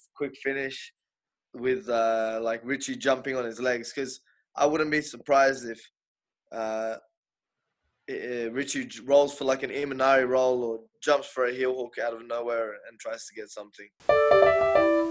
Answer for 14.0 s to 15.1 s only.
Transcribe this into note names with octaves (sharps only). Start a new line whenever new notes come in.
A4 D5
G4 D5
D5
E5
G4
E5
E4 D5